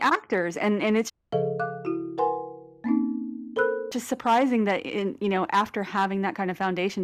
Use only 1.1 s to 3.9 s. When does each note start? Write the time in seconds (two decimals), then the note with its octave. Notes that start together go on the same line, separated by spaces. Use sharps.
1.32 C#3 F3 G#4 A4 D#5 F5
1.60 F5 D6 F#6
1.85 E4 F#4
2.18 A#4 B4 F#5 G#5 C6
2.84 A#3 C4 C#4 D#4
3.56 A4 A#4 C5 B5 E6 F#6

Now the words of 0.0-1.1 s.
actors. And and it's